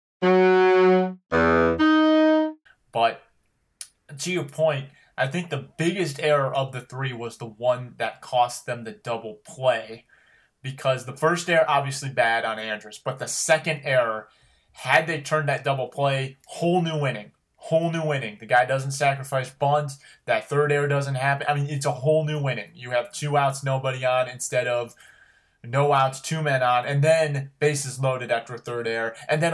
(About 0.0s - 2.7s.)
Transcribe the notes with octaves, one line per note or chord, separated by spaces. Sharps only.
F#3
E2
D#4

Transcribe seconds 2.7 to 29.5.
But to your point, I think the biggest error of the three was the one that cost them the double play because the first error obviously bad on Andrus, but the second error had they turned that double play, whole new inning whole new inning. The guy doesn't sacrifice bunts. That third error doesn't happen. I mean, it's a whole new inning. You have two outs, nobody on, instead of no outs, two men on, and then bases loaded after a third error, and then